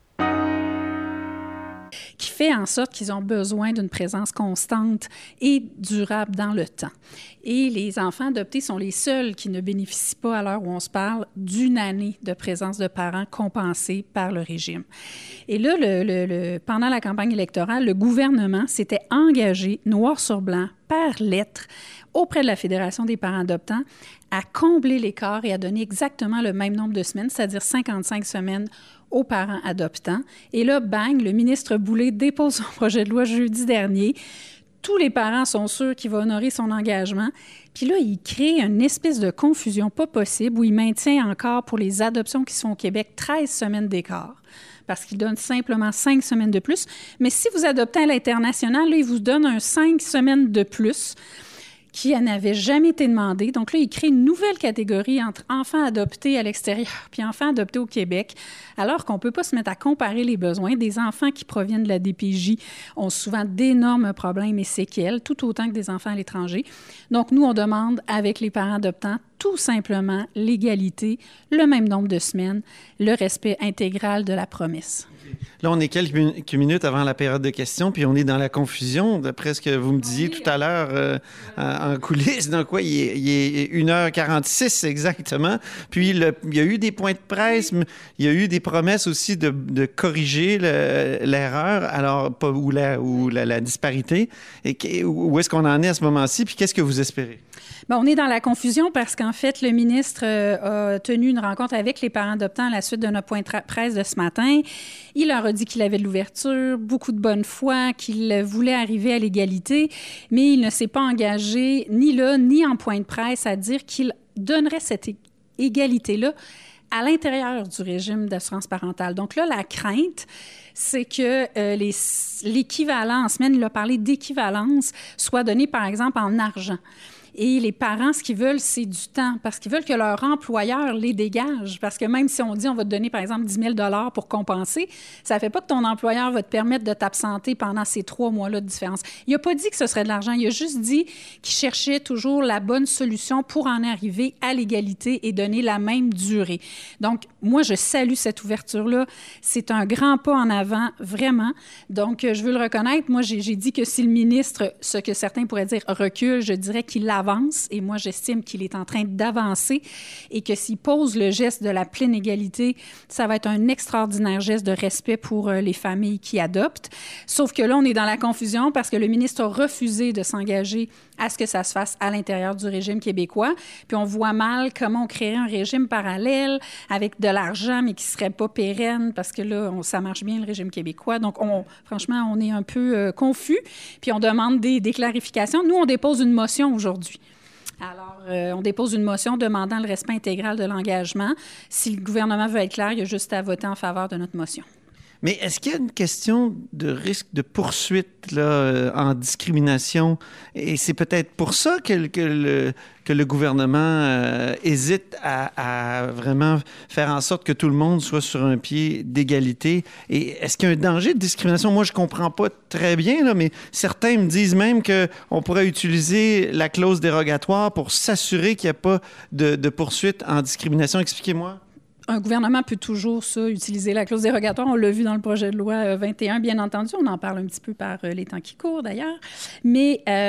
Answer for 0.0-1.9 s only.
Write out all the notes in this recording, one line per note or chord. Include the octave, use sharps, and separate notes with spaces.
F#2 D#4 F#5 D#6 A#6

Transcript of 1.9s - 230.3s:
qui fait en sorte qu'ils ont besoin d'une présence constante et durable dans le temps. Et les enfants adoptés sont les seuls qui ne bénéficient pas, à l'heure où on se parle, d'une année de présence de parents compensée par le régime. Et là, pendant la campagne électorale, le gouvernement s'était engagé, noir sur blanc, par lettre, auprès de la Fédération des parents adoptants, à combler l'écart et à donner exactement le même nombre de semaines, c'est-à-dire 55 semaines aux parents adoptants. Et là, bang, le ministre Boulay dépose son projet de loi jeudi dernier tous les parents sont sûrs qu'il va honorer son engagement. Puis là, il crée une espèce de confusion pas possible où il maintient encore pour les adoptions qui sont au Québec 13 semaines d'écart parce qu'il donne simplement 5 semaines de plus. Mais si vous adoptez à l'international, il vous donne un 5 semaines de plus qui n'avait jamais été demandé. Donc là, il crée une nouvelle catégorie entre enfants adoptés à l'extérieur puis enfants adoptés au Québec, alors qu'on ne peut pas se mettre à comparer les besoins. Des enfants qui proviennent de la DPJ ont souvent d'énormes problèmes et séquelles, tout autant que des enfants à l'étranger. Donc nous, on demande avec les parents adoptants tout simplement l'égalité, le même nombre de semaines, le respect intégral de la promesse. Là, on est quelques minutes avant la période de questions, puis on est dans la confusion, d'après ce que vous me disiez tout à l'heure euh, en coulisses. Donc, quoi, il est, 1h46 exactement. Puis, il y a eu des points de presse, il y a eu des promesses aussi de, corriger l'erreur, alors, pas, ou, la, ou la, disparité. Et où est-ce qu'on en est à ce moment-ci, puis qu'est-ce que vous espérez? Bien, on est dans la confusion parce qu'en fait, le ministre euh, a tenu une rencontre avec les parents adoptants à la suite de notre point de presse de ce matin. Il leur a dit qu'il avait de l'ouverture, beaucoup de bonne foi, qu'il voulait arriver à l'égalité, mais il ne s'est pas engagé ni là, ni en point de presse à dire qu'il donnerait cette égalité-là à l'intérieur du régime d'assurance parentale. Donc là, la crainte, c'est que euh, en semaine, il a parlé d'équivalence, soit donné, par exemple, en argent. Et les parents, ce qu'ils veulent, c'est du temps parce qu'ils veulent que leur employeur les dégage. Parce que même si on dit on va te donner, par exemple, 10 000 pour compenser, ça ne fait pas que ton employeur va te permettre de t'absenter pendant ces trois mois-là de différence. Il n'a pas dit que ce serait de l'argent. Il a juste dit qu'il cherchait toujours la bonne solution pour en arriver à l'égalité et donner la même durée. Donc, moi, je salue cette ouverture-là. C'est un grand pas en avant, vraiment. Donc, je veux le reconnaître. Moi, j'ai dit que si le ministre, ce que certains pourraient dire recule, je dirais qu'il l'a et moi j'estime qu'il est en train d'avancer, et que s'il pose le geste de la pleine égalité, ça va être un extraordinaire geste de respect pour euh, les familles qui adoptent. Sauf que là, on est dans la confusion parce que le ministre a refusé de s'engager à ce que ça se fasse à l'intérieur du régime québécois. Puis on voit mal comment on créerait un régime parallèle avec de l'argent, mais qui serait pas pérenne parce que là, ça marche bien le régime québécois. Donc, on, franchement, on est un peu euh, confus. Puis on demande des clarifications. Nous, on dépose une motion aujourd'hui alors, euh, on dépose une motion demandant le respect intégral de l'engagement. Si le gouvernement veut être clair, il y a juste à voter en faveur de notre motion. Mais est-ce qu'il y a une question de risque de poursuite là, euh, en discrimination? Et c'est peut-être pour ça que, le, que le gouvernement euh, hésite à, vraiment faire en sorte que tout le monde soit sur un pied d'égalité. Et est-ce qu'il y a un danger de discrimination? Moi, je comprends pas très bien, là, mais certains me disent même qu'on pourrait utiliser la clause dérogatoire pour s'assurer qu'il n'y a pas de, de poursuite en discrimination. Expliquez-moi. Un gouvernement peut toujours, ça, utiliser la clause dérogatoire. On l'a vu dans le projet de loi 21, bien entendu. On en parle un petit peu par les temps qui courent, d'ailleurs. Mais...